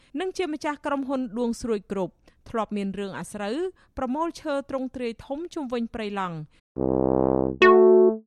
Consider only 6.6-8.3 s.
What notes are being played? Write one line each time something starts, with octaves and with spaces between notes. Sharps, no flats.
C2
A3 F#4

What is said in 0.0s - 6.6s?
និងជាម្ចាស់ក្រុមហ៊ុនដួងស្រួយគ្រប់ធ្លាប់មានរឿងអាស្រូវប្រមូលឈើទ្រង់ទ្រាយធំជុំវិញព្រៃឡង់